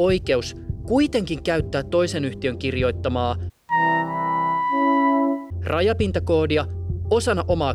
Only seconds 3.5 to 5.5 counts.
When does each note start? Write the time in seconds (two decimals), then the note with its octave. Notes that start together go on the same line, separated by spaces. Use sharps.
3.71 C2 E3 A#5
4.09 B5
4.72 C#4 E4